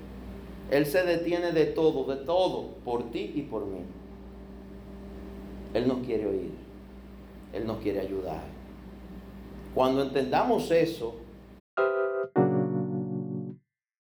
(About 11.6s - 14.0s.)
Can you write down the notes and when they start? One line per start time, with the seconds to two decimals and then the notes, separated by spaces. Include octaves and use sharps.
11.77 G4 B4 C5 E5 D#6 F6
12.36 A#2 C#3 F#3 A#3 D4 F#4